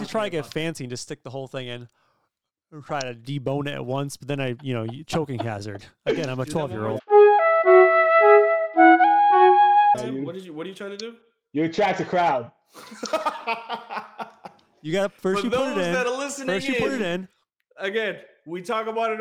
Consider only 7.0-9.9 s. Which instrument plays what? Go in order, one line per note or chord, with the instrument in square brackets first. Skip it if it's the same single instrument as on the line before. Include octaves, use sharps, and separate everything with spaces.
[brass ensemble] G#4 [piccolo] G#5
[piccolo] E5
[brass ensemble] F#4 [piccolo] E5
[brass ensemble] G#4
[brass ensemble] E4 [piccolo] F#5
[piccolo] F#5
G#5
[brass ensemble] F#4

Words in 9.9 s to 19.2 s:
Yeah, time. you- What did you? What are you trying to do? You attract a crowd. You got first For you put it in. that are listening First you in, put it in. again, we talk about it